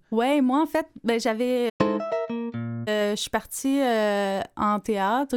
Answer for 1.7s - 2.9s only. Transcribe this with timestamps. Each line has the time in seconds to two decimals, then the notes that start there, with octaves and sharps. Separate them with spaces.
1.80 G#3 D#4 E4 A4 C5
2.00 E5
2.12 A#4 E5
2.30 A#3
2.54 A#2